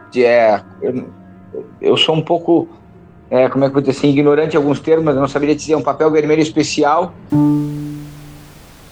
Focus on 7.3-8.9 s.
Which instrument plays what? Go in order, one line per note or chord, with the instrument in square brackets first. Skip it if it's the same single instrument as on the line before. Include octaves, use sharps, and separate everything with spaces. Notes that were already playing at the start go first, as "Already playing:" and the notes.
[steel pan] D3 D4